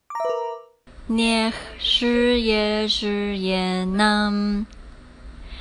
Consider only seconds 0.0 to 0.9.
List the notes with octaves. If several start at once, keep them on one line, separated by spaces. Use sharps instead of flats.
A#4 B4 E5 A#5 D6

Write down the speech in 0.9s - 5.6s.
niech żyje, żyje nam.